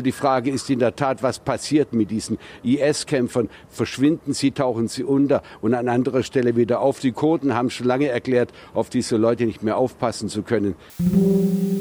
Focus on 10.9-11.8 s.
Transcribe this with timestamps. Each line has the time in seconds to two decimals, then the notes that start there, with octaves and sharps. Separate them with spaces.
11.00 F3
11.06 F#3
11.13 G3